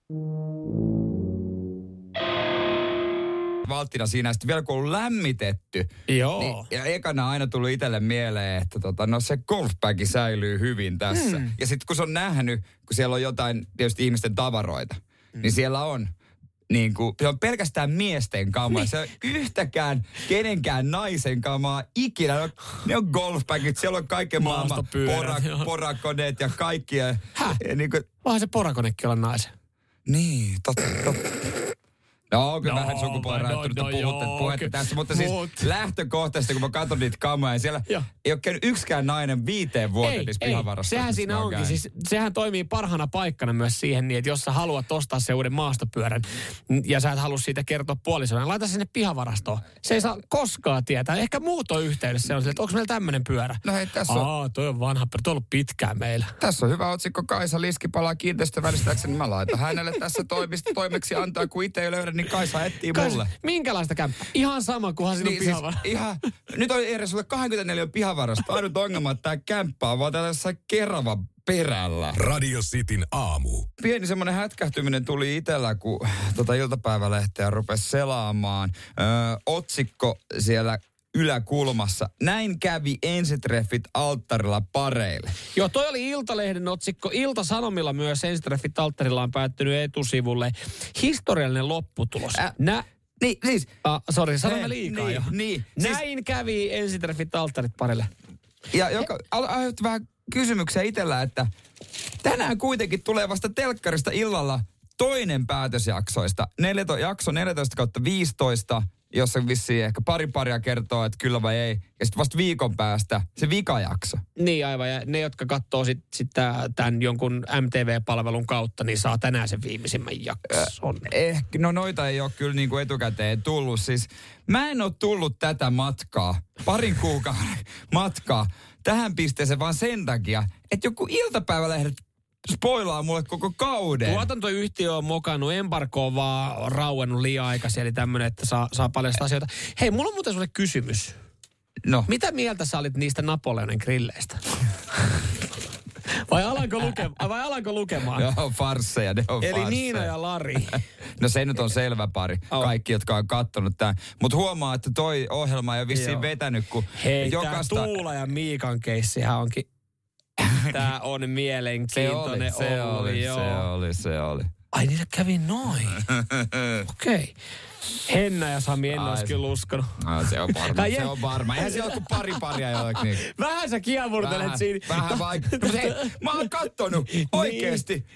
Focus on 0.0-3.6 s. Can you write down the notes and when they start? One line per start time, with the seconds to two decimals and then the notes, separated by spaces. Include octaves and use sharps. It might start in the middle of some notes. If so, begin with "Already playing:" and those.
0.10 D#3
0.65 A1
1.10 F#2
2.16 F4 C5 D#5 E5